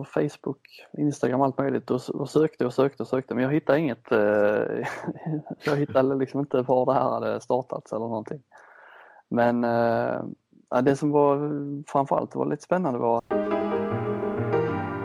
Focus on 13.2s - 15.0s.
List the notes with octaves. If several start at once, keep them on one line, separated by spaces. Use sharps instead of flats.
G#3 D#4 G4
G#3 E4 G#4
G#3
G#3 G4 A#4
A#2
G#3
G#3
A#2
E3 G4 A#4
G2